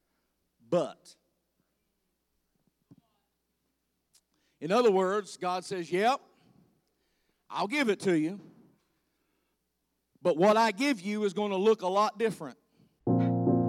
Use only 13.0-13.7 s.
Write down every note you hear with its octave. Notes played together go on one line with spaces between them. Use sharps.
A#2 F3 C4
A#2 F3 C4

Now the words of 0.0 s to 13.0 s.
but. In other words, God says, Yep, I'll give it to you. But what I give you is going to look a lot different